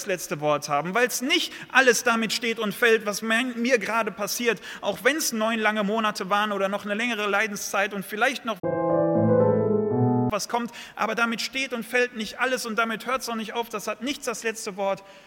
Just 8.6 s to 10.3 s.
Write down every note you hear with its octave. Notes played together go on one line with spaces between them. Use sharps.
E3 C5
E3 D5
A2 C5
B4
G#3 A4
G#3
B2